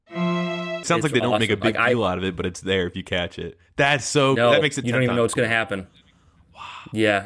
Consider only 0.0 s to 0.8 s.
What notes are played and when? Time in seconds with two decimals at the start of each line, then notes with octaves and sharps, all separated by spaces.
0.11 F3 E5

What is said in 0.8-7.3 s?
sounds like they don't make a big Like, I- deal out of it, but it's there if you catch it. That's so. no, that makes it. you 10 don't even know what's going to happen. Wow. Yeah,